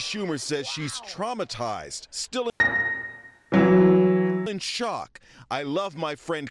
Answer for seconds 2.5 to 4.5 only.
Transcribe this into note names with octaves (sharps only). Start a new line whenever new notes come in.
A#6
E3 F#3 E4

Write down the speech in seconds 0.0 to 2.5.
Schumer says she's traumatized, still